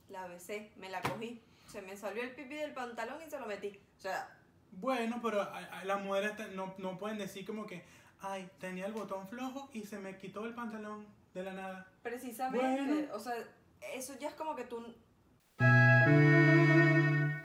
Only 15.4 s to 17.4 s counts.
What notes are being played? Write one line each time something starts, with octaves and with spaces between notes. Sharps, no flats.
B2 E5 G#5
D3 E4 F#4